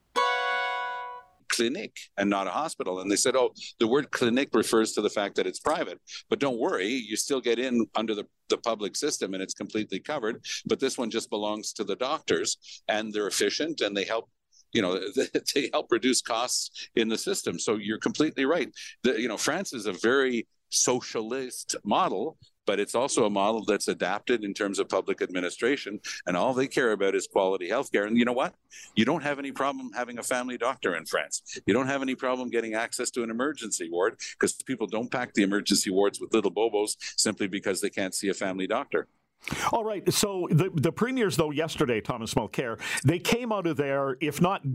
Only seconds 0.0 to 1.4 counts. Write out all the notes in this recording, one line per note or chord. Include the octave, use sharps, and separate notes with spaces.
B4 C#5 F5 F#5 C#6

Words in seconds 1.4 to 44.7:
clinic and not a hospital. And they said, oh, the word clinic refers to the fact that it's private. But don't worry, you still get in under the, the public system and it's completely covered. But this one just belongs to the doctors and they're efficient and they help you know they help reduce costs in the system so you're completely right the, you know france is a very socialist model but it's also a model that's adapted in terms of public administration and all they care about is quality healthcare and you know what you don't have any problem having a family doctor in france you don't have any problem getting access to an emergency ward because people don't pack the emergency wards with little bobos simply because they can't see a family doctor all right. So the the premiers, though, yesterday, Thomas Mulcair, they came out of there, if not